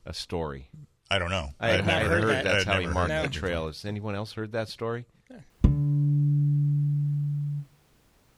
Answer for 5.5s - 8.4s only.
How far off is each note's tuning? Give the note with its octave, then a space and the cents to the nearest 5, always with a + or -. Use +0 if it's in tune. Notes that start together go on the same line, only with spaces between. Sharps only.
D3 -20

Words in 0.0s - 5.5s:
a story? I don't know. I, I'd I never heard, that. that's I'd how he marked heard the trail. Has anyone else heard that story?